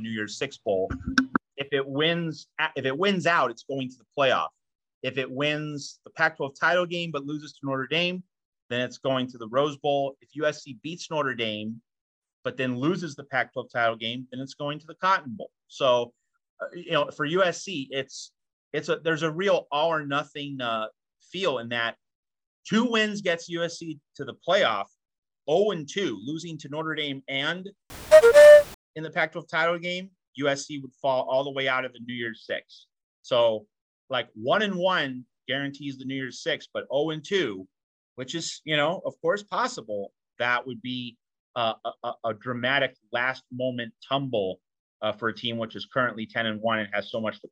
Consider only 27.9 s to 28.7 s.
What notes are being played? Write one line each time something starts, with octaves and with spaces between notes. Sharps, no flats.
D#5
A#4
D5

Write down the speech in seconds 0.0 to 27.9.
New Year's Six bowl. If it wins, if it wins out, it's going to the playoff. If it wins the Pac 12 title game but loses to Notre Dame, then it's going to the Rose Bowl. If USC beats Notre Dame, but then loses the Pac 12 title game, then it's going to the Cotton Bowl. So, uh, you know, for USC, it's it's a there's a real all or nothing uh, feel in that two wins gets USC to the playoff. 0 and 2, losing to Notre Dame and